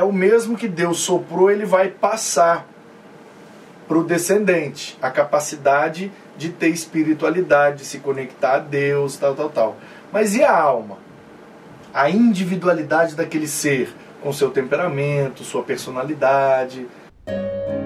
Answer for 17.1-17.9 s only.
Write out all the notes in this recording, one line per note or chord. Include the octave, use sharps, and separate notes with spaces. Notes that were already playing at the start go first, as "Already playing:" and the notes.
G2 C#5 D#5
D#3 G#3 C#4